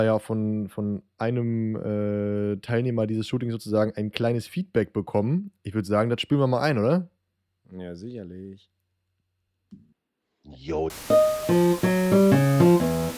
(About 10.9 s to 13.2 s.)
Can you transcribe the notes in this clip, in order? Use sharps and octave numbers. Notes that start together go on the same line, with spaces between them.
D#5
F3
F#3
G3
C#3
F3
E2